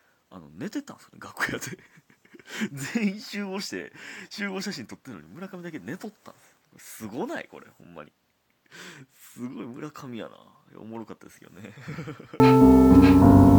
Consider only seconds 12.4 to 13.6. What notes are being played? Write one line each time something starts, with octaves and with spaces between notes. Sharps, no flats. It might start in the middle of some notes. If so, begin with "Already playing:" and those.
Already playing: C3 A4
C2
F#2
G1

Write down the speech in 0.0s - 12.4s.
あの寝てたんですよね楽屋で。全員集合して集合写真撮ってるのに村上だけ寝とったんですすごないこれほんまに。すごい村上やな。おもろかったですけどね。